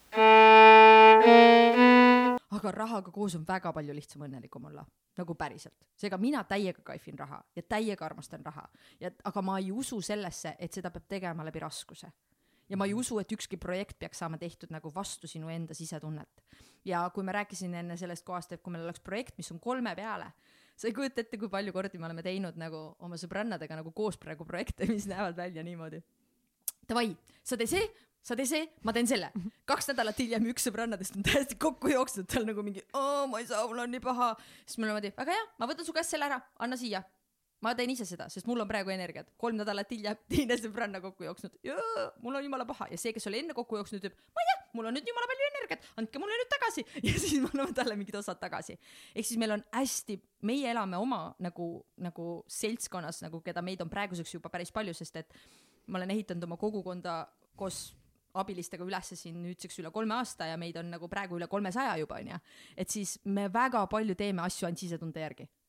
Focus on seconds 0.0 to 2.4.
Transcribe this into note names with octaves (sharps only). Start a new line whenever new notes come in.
A3
A#3
B3